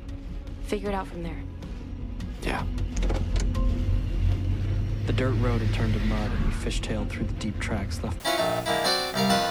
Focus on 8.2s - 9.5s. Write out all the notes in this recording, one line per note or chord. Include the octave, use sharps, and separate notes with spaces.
C#4 E4 F4 B4 C#5
A#1 A3 D#4
D3 G#3 A#3 E4
C4 D4 F#4 C5 D5
C2 G3 A#4 F5
F2 D#3 F4 B4 A5 B5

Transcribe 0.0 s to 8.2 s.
Figure it out from there. Yeah. The dirt road had turned to mud and we fishtailed through the deep tracks left